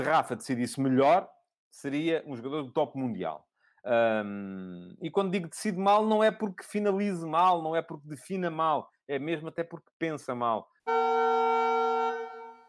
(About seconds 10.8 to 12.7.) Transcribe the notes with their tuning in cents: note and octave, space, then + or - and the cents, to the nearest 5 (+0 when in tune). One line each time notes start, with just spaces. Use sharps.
B3 -30 A#4 -35 F#5 +45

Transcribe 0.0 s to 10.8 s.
Rafa decidisse melhor, seria um jogador do top mundial. Um, e quando digo decide mal, não é porque finalize mal, não é porque defina mal, é mesmo até porque pensa mal